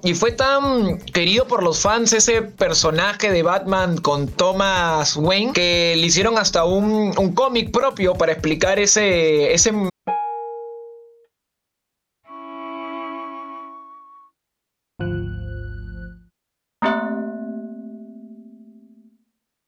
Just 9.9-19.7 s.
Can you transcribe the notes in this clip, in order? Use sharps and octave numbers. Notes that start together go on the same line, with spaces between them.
A#4 G#5
C#4 E4 C#6
G#1 D2 F3 F#6
A3 A#3 C4 G4 E5 F#6